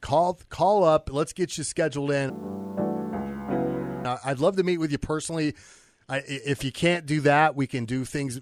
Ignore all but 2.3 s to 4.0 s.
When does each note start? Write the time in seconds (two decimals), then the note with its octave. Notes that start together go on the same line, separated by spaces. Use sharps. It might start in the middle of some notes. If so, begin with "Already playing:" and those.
Already playing: G2 E3 A3 D4 F#4
2.42 G2
2.77 E3 A3 D4 F#4
3.13 C#2
3.48 C#3 F#3 B3 E4